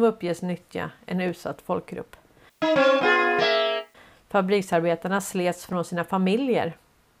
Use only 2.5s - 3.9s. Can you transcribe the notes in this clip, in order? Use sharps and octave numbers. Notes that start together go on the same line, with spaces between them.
D#4
C4 C#4
B3 F4 G#4
A#3 E5